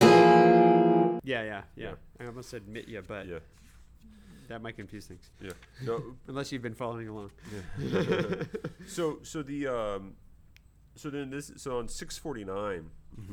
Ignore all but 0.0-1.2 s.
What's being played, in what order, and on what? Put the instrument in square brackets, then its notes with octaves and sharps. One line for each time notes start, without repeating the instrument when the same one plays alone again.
[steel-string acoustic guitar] E3 F3 A#3 G#4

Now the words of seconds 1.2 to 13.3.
Yeah, yeah, yeah. Yeah. I almost said Mitya, but Yeah. that might confuse things. Yeah. No. Unless you've been following along. Yeah. so so the um, so then this so on six forty nine,